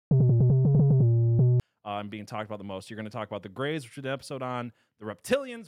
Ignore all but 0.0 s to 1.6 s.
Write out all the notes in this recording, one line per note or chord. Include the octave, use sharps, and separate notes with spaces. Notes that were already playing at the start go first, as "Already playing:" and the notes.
C3
B2
A#2
B2
C3
C#3
C3
C#3
C3
A#2
B2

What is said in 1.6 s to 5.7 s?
And being talked about the most. You're going to talk about the Greys, which we did an episode on, the Reptilians,